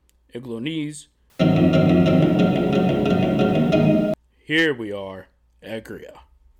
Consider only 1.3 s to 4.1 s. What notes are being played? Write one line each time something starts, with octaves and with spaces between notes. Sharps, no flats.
D#3 F#3 C4
F2
D#3 F#3 C4
F2
D#3 F#3 C4
C#2
C#3 F#3
C#2
C#3 F#3
C#2
C#3 F#3
C#2
C#3 F#3
D#2
D#3 G#3 D#4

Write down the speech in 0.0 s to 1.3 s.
Eglonitz,